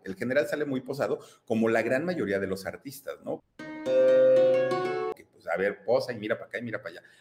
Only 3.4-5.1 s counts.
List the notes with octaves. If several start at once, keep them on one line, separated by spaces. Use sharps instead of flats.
D#4
C3
D#5
F#4
C#5
F#4
A4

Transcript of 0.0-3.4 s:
El general sale muy posado, como la gran mayoría de los artistas, ¿no?